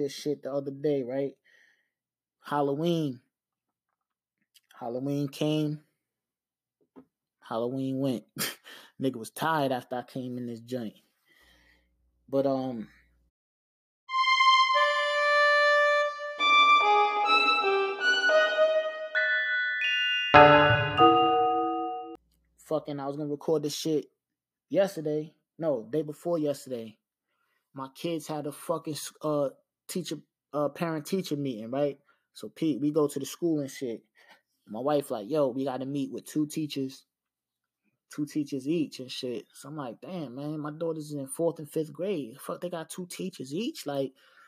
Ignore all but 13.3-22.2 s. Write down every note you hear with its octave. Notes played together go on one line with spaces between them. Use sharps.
C6
D5
D6
G#4
E6
G4
F#6
D#5
F#6 A6 B6
D#7 F7
D3 G#4 F#6 G#6
E4 A#4 F#5 D#6 F7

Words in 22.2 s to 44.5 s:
fucking I was gonna record this shit yesterday. No, day before yesterday. My kids had a fucking uh teacher uh parent teacher meeting, right? So Pete, we go to the school and shit. My wife like, yo, we gotta meet with two teachers, two teachers each and shit. So I'm like, damn, man, my daughter's in fourth and fifth grade. Fuck, they got two teachers each. Like,